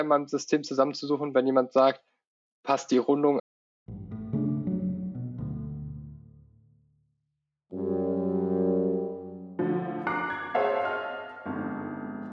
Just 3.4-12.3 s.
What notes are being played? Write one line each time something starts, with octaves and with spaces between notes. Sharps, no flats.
A1 G2
A2
C#3 A3 C4 D4
F1 F#3
B2
D2 A2
F#2 G3
A2 D3 F3
A#5 D6 F#6 C7
G#6
G#4 C5 C#5 E5 F5 A5
D#5 A5 F6
G1 F2 G#2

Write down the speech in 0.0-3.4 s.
in meinem System zusammenzusuchen, wenn jemand sagt, passt die Rundung